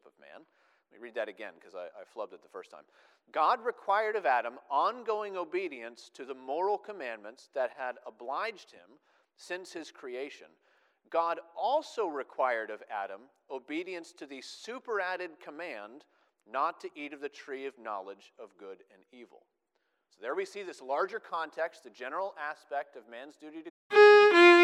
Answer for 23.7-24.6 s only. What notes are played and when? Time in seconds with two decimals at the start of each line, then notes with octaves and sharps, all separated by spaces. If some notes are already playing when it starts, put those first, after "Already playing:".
23.92 G#4
24.34 F4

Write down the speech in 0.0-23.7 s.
of man. Let me read that again because I, I flubbed it the first time. God required of Adam ongoing obedience to the moral commandments that had obliged him since his creation God also required of Adam obedience to the superadded command not to eat of the tree of knowledge of good and evil. So there we see this larger context, the general aspect of man's duty to